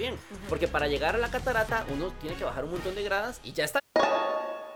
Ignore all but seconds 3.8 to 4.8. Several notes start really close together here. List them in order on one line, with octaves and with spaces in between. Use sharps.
D#5 C#5 A5